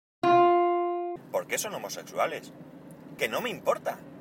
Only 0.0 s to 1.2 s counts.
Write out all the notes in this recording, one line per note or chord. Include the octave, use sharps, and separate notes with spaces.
F4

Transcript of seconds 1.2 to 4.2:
porque son homosexuales. Que no me importa,